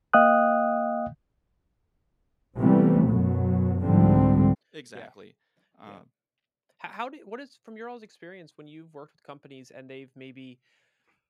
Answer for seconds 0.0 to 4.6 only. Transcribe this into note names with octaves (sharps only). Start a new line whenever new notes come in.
A#3 D#5 F5 G5 D#6 F#6
C3 E3 G3 A3 B3
F#2 B2 F#3
C2 G#2 D3 F3 G3 C4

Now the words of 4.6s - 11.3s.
exactly Yeah. Uh, How, how do what is from your all's experience when you've worked with companies and they've maybe